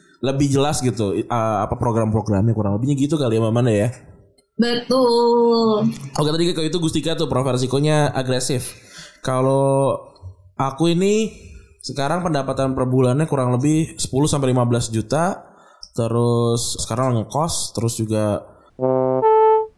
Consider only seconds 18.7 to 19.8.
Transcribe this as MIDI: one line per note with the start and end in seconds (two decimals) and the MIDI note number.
18.80 19.17 48
19.22 19.61 69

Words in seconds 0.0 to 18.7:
lebih jelas gitu eh, apa program-programnya kurang lebihnya gitu kali ya mana ya. Betul. Oke tadi kalau itu Gustika tuh profil resikonya agresif. Kalau aku ini sekarang pendapatan per bulannya kurang lebih 10 sampai 15 juta. Terus sekarang ngekos, terus juga